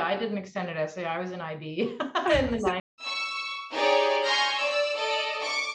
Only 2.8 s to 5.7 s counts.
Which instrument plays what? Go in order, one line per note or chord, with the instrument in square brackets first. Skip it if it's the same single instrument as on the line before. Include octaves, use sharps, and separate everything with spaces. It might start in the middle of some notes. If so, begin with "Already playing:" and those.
[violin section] C#6 E6
D#4 G4 G#4 C#5 D5
G#5 C6 C#6 F6 G6 A#6
D5 E6
A4 D5 D#5
C#6 D6 C#7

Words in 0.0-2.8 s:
I did an extended essay. I was an IB in the so 90s.